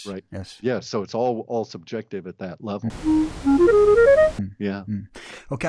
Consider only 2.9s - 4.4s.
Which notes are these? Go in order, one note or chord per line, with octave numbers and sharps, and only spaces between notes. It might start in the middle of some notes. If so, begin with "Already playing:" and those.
D#4
C#4
F4
A#4
G#4
G#4
A#4
C#5
D#5